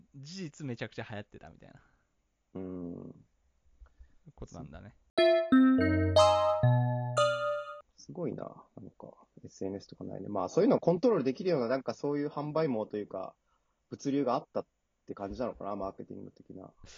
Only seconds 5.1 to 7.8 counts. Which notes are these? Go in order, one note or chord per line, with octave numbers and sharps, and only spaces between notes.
F4 E5
C4
F#2 D#4
D#5 G#5 A#5 C6 D#6 E6
B2
D5 D#6 F6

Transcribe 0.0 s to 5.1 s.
事実めちゃくちゃ流行ってたみたいなうん。ことなんだね。